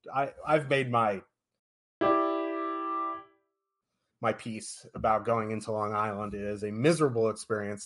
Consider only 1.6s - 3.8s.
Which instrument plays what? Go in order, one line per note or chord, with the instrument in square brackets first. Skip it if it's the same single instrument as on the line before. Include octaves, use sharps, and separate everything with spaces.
[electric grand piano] E4 G4 D5